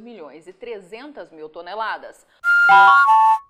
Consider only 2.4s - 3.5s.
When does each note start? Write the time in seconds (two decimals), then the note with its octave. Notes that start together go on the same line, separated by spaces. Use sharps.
2.45 F6
2.69 G5 B5
2.87 C#6
3.07 A5